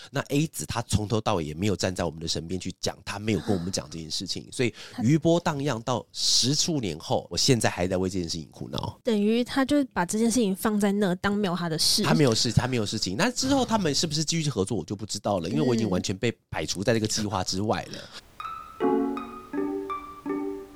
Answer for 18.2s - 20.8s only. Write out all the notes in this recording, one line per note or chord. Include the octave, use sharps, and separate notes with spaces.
D#6
E6
A#3 C#4 F#4 A4
D#6
D4 G4
D6
D4 G4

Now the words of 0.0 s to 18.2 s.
那 A 子他从头到尾也没有站在我们的身边去讲，他没有跟我们讲这件事情，所以余波荡漾到十数年后，我现在还在为这件事情苦恼。等于他就把这件事情放在那当没有他的事，他没有事，他没有事情。那之后他们是不是继续合作，我就不知道了，因为我已经完全被排除在这个计划之外了。